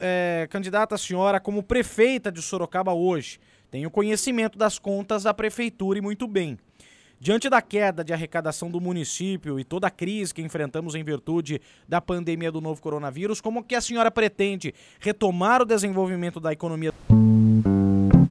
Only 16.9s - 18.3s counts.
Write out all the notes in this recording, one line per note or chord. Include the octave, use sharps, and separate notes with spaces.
A2 A3
G2
D2 C#3 F3 C4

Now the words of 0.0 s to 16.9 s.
É, candidata, senhora, como prefeita de Sorocaba hoje, tem o conhecimento das contas da prefeitura e muito bem. Diante da queda de arrecadação do município e toda a crise que enfrentamos em virtude da pandemia do novo coronavírus, como que a senhora pretende retomar o desenvolvimento da economia